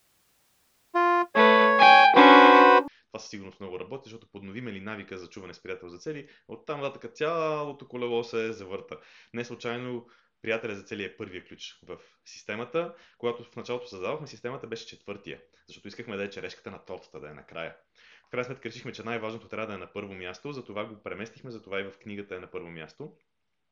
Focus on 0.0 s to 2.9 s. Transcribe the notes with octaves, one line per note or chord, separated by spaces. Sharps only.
F4
A3 B4 C#5
G5 G#5
C#4 D4 F#4 B4 C5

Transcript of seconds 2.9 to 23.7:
Това със сигурност много работи, защото подновиме ли навика за чуване с приятел за цели, оттам нататък цялото колело се завърта. Не случайно приятеля за цели е първия ключ в системата. Когато в началото създавахме системата, беше четвъртия, защото искахме да е черешката на тортата, да е накрая. В крайна сметка решихме, че най-важното трябва да е на първо място, затова го преместихме, затова и в книгата е на първо място